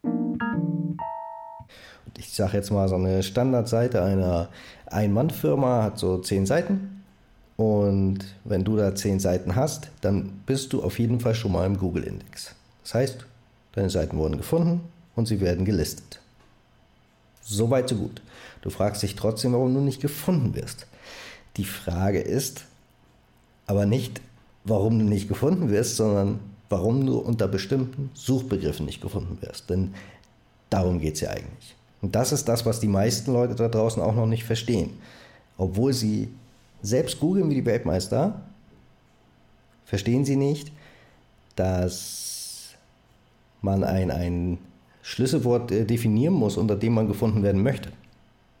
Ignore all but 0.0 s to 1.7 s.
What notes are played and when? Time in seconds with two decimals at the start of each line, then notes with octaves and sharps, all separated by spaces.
0.04 F3 A#3 B3 D4 D#4
0.40 G#3 A#3 A#5 D#6 F6 G#6
0.53 D#3 F3 D4
0.99 E5 A5 A#5